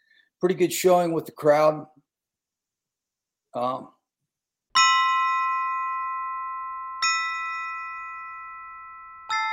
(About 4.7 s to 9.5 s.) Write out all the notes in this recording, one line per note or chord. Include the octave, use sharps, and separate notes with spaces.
C6 E6 B6 D#7
E6 B6 D#7
A5 E6 A6 C7